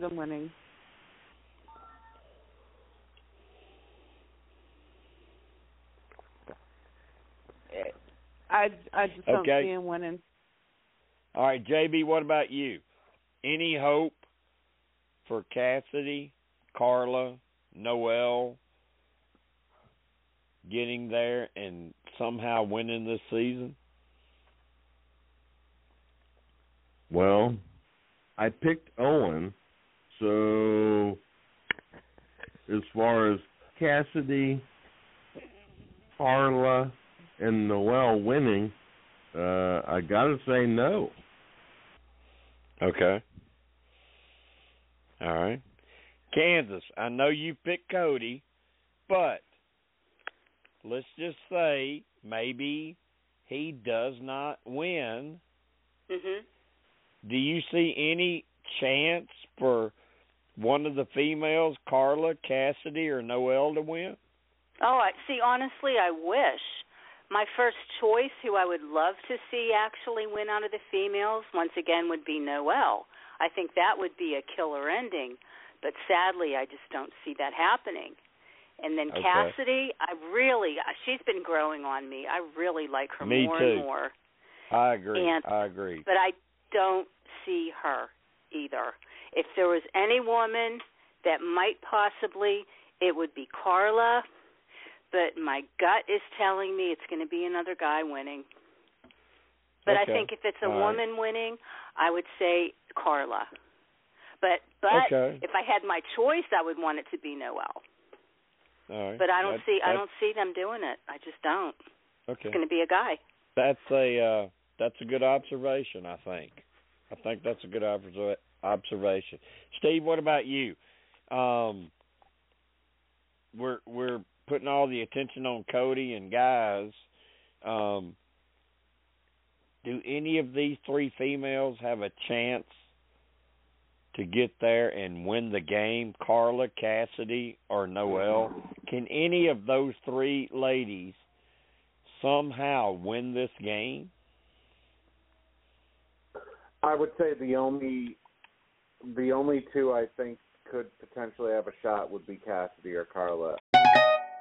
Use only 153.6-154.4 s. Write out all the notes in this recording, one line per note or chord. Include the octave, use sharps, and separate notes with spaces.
F#5
G#5
D#5